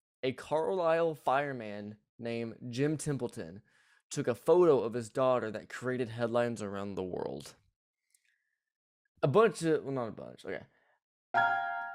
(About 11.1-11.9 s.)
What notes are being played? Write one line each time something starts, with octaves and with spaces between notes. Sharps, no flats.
F5 G5 A#5 F6 G#6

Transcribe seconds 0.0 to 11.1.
a Carlisle fireman named Jim Templeton took a photo of his daughter that created headlines around the world. A bunch of well not a bunch, okay.